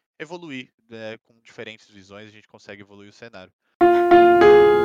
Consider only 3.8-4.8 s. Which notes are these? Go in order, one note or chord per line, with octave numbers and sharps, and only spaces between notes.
F4
F4
G#4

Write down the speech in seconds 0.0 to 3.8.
evoluir né, com diferentes visões, a gente consegue evoluir o cenário.